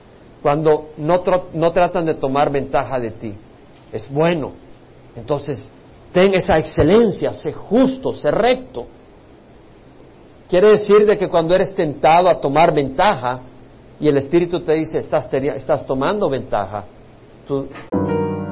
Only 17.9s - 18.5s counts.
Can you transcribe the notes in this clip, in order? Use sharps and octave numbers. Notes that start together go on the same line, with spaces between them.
G2 D#3 F#3 B4
A#4